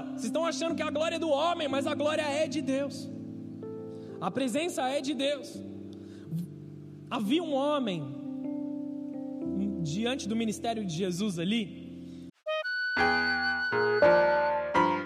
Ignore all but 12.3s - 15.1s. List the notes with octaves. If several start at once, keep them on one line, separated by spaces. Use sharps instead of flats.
D#5
F#6
E2 G#4 G5
A#2 G#4
D#2 F3 D5 A5
G2 F3 A#5 B5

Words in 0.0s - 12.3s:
Vocês estão achando que a glória é do homem, mas a glória é de Deus. A presença é de Deus. Havia um homem diante do ministério de Jesus ali